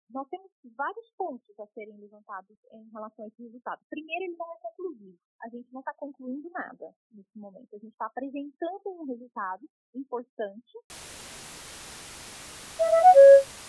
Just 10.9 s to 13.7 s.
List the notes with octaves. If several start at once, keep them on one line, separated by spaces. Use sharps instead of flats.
E5
E5
F#5
C#5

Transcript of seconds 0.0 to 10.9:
Nós temos vários pontos a serem levantados em relação a esse resultado. Primeiro, ele não é conclusivo. A gente não está concluindo nada nesse momento. A gente está apresentando um resultado importante